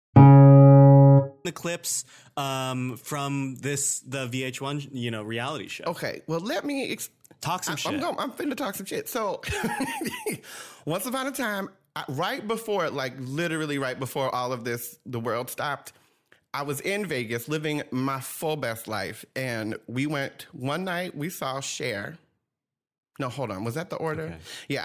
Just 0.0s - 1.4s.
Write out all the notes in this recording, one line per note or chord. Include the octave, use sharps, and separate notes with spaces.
C#3